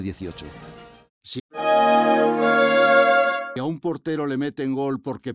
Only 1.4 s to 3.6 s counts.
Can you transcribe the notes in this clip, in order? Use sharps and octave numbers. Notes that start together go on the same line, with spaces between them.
D#3 A#3 C#4 F4 D#5 G#5
C#5 F5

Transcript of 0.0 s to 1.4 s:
18. Si